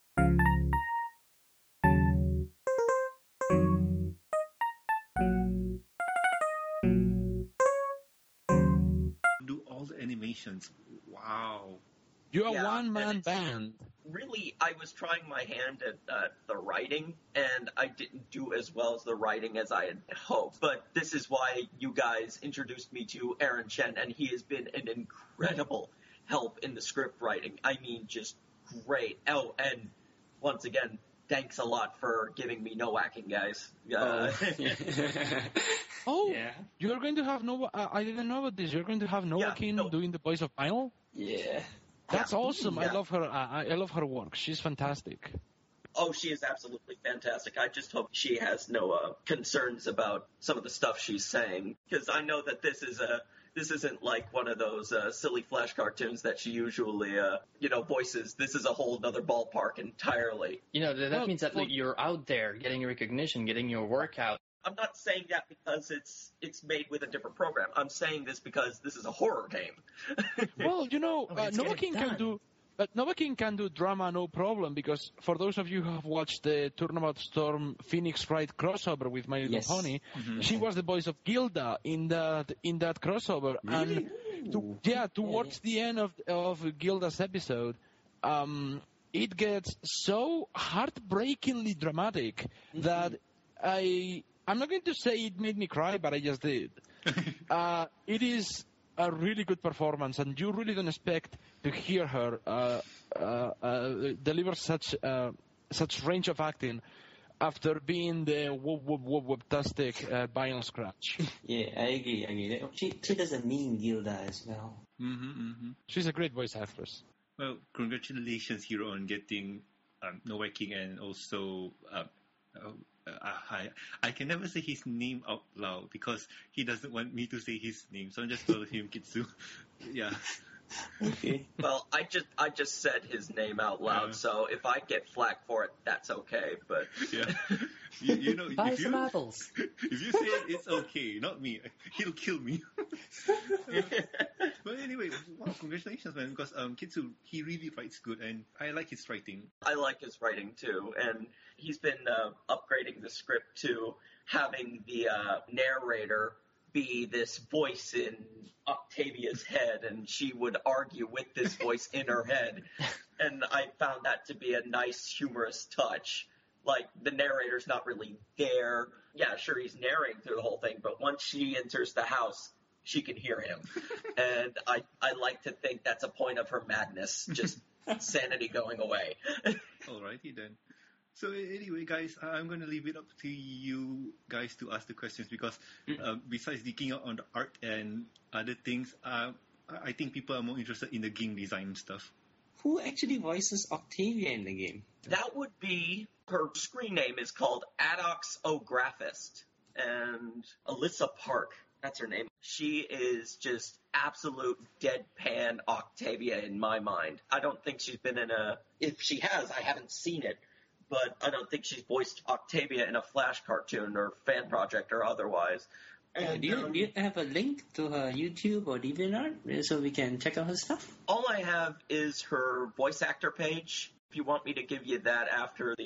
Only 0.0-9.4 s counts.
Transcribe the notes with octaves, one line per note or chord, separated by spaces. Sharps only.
C#2 C#3 F3 F5
A5
A#5
A#5
D#2 C#3 F#3 A5
C5
A#4
C5
C5
F2 D#3 F#3 C#5
D#5
A#5
A5
A#1 A#2 F#3 F#5
F5
F#5
F5
F#5
F5
D#5
A#1 A#2 F#3
C5
C#5
D#2 C#3 F#3 C5
F5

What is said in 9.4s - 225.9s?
do all the animations. Wow. You are Yeah, one man band. Really, I was trying my hand at uh, the writing, and I didn't do as well as the writing as I had hoped. But this is why you guys introduced me to Aaron Chen, and he has been an incredible help in the script writing. I mean, just great. Oh, and once again, thanks a lot for giving me no whacking, guys. Uh, Oh, Yeah. you are going to have Nova. Uh, I didn't know about this. You're going to have Nova Yeah, King no. doing the voice of Vinyl. yeah. That's awesome. I love her. Uh, I I love her work. She's fantastic. Oh, she is absolutely fantastic. I just hope she has no uh, concerns about some of the stuff she's saying, because I know that this is a this isn't like one of those uh, silly flash cartoons that she usually uh, you know voices. This is a whole other ballpark entirely. You know, that, that Well, means that well- you're out there getting recognition, getting your work out. I'm not saying that because it's it's made with a different program. I'm saying this because this is a horror game. Well, you know, Oh, uh, Nova King can do. But Nova King can do drama, no problem. Because for those of you who have watched the Turnabout Storm Phoenix Wright crossover with My Little Yes. Pony, she was the voice of Gilda in that in that crossover. And to, yeah, towards the end of of Gilda's episode, um, it gets so heartbreakingly dramatic that I I'm not going to say it made me cry, but I just did. uh, it is a really good performance, and you really don't expect to hear her uh, uh, uh, deliver such uh, such range of acting after being the whoop whoop whoop whoop-tastic uh, vinyl scratch. Yeah, I agree. I agree. She, she does a mean Gilda as well. Mm-hmm, mm-hmm. She's a great voice actress. Well, congratulations, Hero, on getting um, Nova King and also uh, uh, Uh, uh, I, I can never say his name out loud because he doesn't want me to say his name, so I'm just calling him Kitsu. yeah. Okay. well, I just I just said his name out loud, Yeah. so if I get flack for it, that's okay. But Yeah. You, you know, Buy if some you, apples. if you say it, it's okay, not me. He'll kill me. but anyway, wow, congratulations, man! Because um, Kitsu, he really writes good, and I like his writing. I like his writing too, and he's been uh, upgrading the script to having the uh, narrator be this voice in Octavia's head, and she would argue with this voice in her head, and I found that to be a nice, humorous touch. Like the narrator's not really there. Yeah, sure, he's narrating through the whole thing, but once she enters the house, she can hear him, and I I like to think that's a point of her madness, just sanity going away. Alrighty then. So anyway, guys, I'm going to leave it up to you guys to ask the questions because uh, besides geeking out on the art and other things, uh, I think people are more interested in the game design stuff. Who actually voices Octavia in the game? That would be her screen name is called Adox O'Graphist and Alyssa Park. That's her name. She is just absolute deadpan Octavia in my mind. I don't think she's been in a. If she has, I haven't seen it, but I don't think she's voiced Octavia in a Flash cartoon or fan project or otherwise. And, do, you, um, do you have a link to her YouTube or DeviantArt so we can check out her stuff? all I have is her voice actor page. If you want me to give you that after the